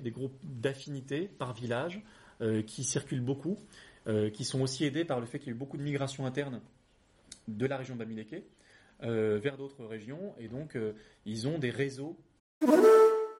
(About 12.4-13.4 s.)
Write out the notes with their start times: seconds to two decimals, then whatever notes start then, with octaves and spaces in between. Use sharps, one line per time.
12.61 D#4
12.66 B3
12.71 D#4
12.76 F#4
12.81 A4